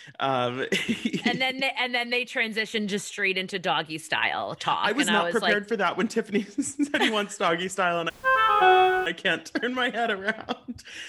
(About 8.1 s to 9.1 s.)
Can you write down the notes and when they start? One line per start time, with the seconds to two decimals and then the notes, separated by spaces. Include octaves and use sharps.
8.24 C5
8.36 A4
8.49 G#4
8.61 F#4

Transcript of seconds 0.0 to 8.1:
um, and then they, and then they transitioned just straight into doggy style talk I was not I was prepared like for that when Tiffany said he wants doggy style, and